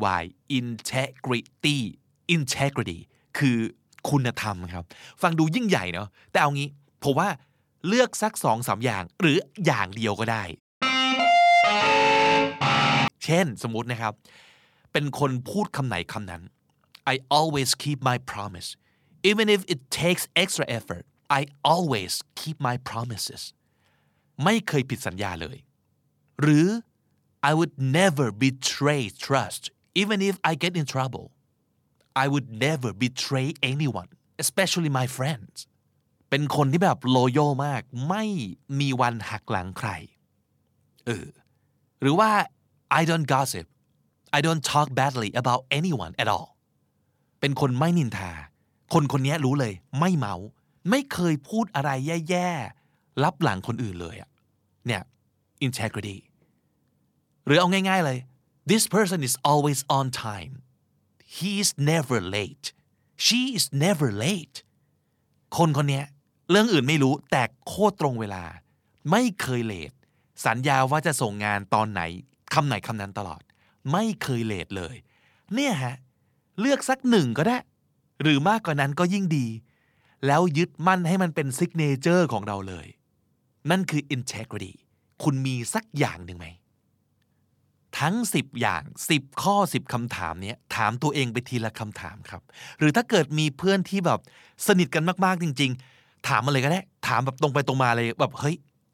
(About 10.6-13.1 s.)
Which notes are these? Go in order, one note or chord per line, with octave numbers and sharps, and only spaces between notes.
C4
F5
G#4 D#5
C#4 A4
D2 C3